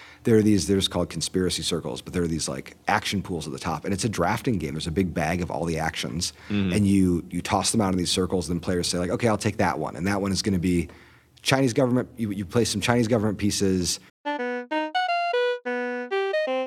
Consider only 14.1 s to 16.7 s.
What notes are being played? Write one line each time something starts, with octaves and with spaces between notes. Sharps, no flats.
D4
B3
D#4
F#5
F5
B4
B3
G4
D#5
C4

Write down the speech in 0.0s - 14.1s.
there are these they're just called conspiracy circles, but there are these like action pools at the top, and it's a drafting game. There's a big bag of all the actions, mm-hmm. and you you toss them out in these circles. And then players say like, okay, I'll take that one, and that one is going to be Chinese government. You, you place some Chinese government pieces.